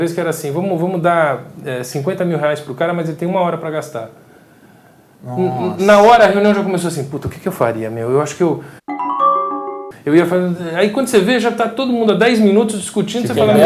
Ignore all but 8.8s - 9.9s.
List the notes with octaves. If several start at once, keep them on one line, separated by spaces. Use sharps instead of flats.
D4 F#5
B5
D4 C#6
C#5 D6
G4
D4
G4